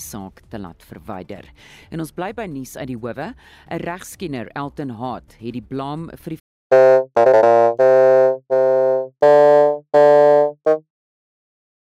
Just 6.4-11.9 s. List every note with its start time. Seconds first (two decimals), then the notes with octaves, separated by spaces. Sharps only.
6.72 C3
7.16 A#2
7.26 C3
7.33 A2
7.43 A#2
7.79 C3
8.51 C3
9.22 D3
9.94 D3
10.66 D#3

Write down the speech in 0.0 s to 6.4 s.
saak te laat verwyder. En ons bly by nuus uit die howe. 'n Regskenner, Elton Hart, het die blame vir die